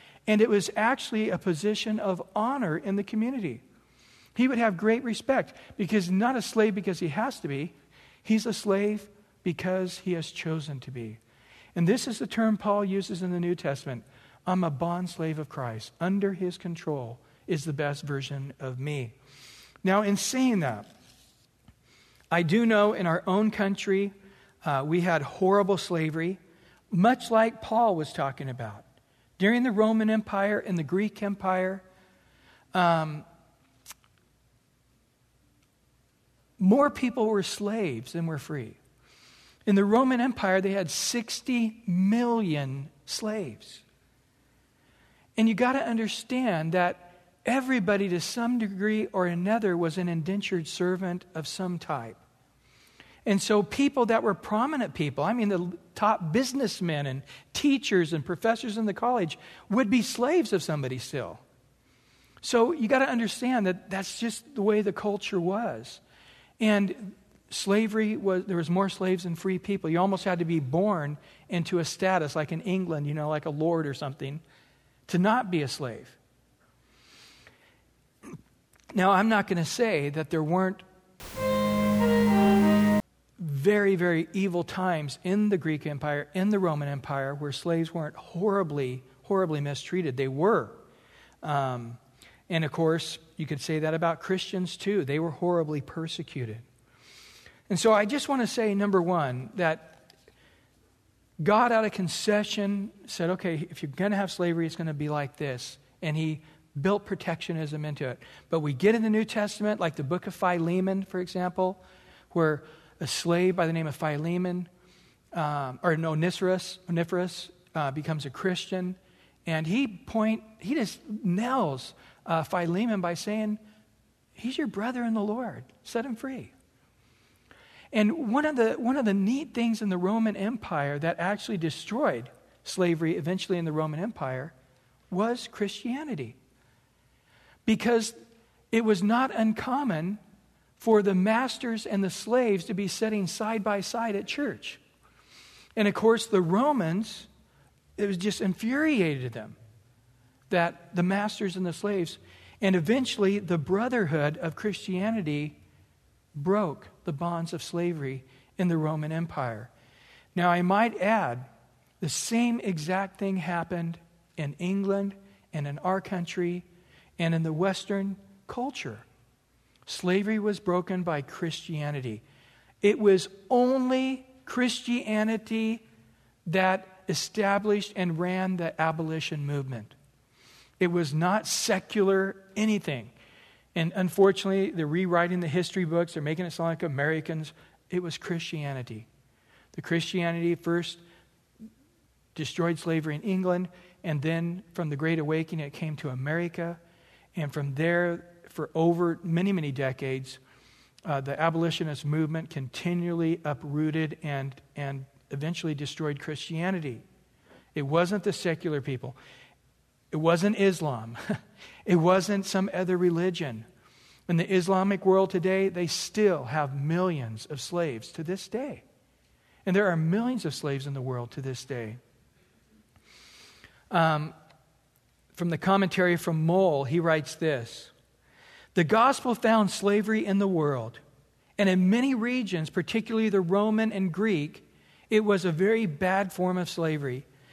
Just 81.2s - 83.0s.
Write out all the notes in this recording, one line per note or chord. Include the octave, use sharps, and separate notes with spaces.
G#2 D#3 G#3 C5
A#4
G4
D#4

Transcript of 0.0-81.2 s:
And it was actually a position of honor in the community. He would have great respect because not a slave because he has to be, he's a slave because he has chosen to be. And this is the term Paul uses in the New Testament. I'm a bond slave of Christ. Under his control is the best version of me. Now, in saying that, I do know in our own country uh, we had horrible slavery, much like Paul was talking about. During the Roman Empire and the Greek Empire, um, more people were slaves than were free. In the Roman Empire, they had 60 million slaves. And you got to understand that everybody, to some degree or another, was an indentured servant of some type. And so, people that were prominent people, I mean, the top businessmen and teachers and professors in the college, would be slaves of somebody still. So, you got to understand that that's just the way the culture was. And slavery was there was more slaves than free people you almost had to be born into a status like in england you know like a lord or something to not be a slave now i'm not going to say that there weren't